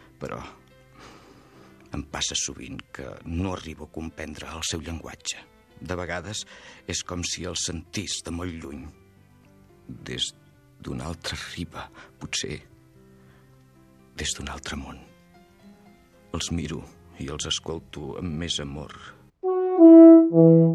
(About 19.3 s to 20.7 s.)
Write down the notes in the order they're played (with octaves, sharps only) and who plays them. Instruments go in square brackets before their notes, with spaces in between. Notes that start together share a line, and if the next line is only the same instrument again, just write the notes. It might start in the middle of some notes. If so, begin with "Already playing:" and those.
[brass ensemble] F#4
E4
E3